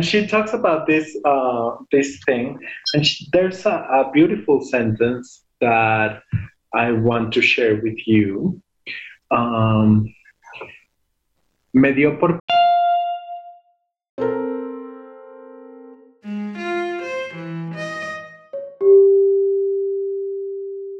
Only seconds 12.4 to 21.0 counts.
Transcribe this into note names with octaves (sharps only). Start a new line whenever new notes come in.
F5
C4 A4 A#4
G#3
F4
C5
E3
D#5
C#5
G4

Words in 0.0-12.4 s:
she talks about this uh, this thing, and she, there's a, a beautiful sentence that I want to share with you. Um, me dio por